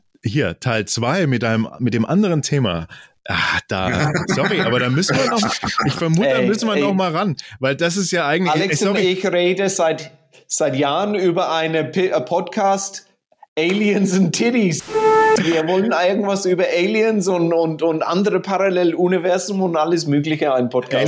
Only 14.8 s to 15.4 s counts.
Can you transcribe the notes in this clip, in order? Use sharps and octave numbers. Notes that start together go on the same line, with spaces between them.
A4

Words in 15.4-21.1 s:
Wir wollen irgendwas über Aliens und, und, und andere Paralleluniversen und alles Mögliche ein Podcast